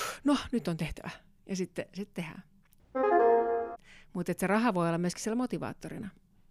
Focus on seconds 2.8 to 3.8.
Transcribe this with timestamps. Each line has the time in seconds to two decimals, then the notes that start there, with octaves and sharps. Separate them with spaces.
2.95 C4
3.03 G#4
3.11 F4
3.19 A#3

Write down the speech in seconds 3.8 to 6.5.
Mutta se raha voi olla myöskin siellä motivaattorina.